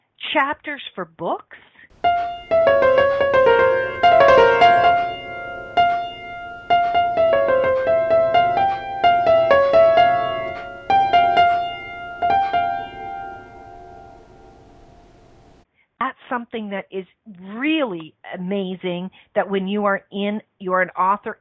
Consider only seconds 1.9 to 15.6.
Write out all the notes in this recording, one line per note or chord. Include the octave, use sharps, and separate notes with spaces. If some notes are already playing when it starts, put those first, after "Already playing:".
F5
E5
C#5
C5
C#5
C#5
C5
A#4
C5
F5
E5
C#5
C5
A#4
F5
F5
F5
F5
F5
E5
C#5
C5
C5
E5
E5
F5
G5
F5
E5
C#5
E5
F5
G5
F5
F5
F5
G5
F5